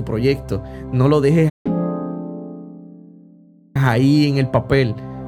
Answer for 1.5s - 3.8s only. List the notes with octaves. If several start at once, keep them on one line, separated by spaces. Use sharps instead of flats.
F3 G#3 A3 C4 D4 G#4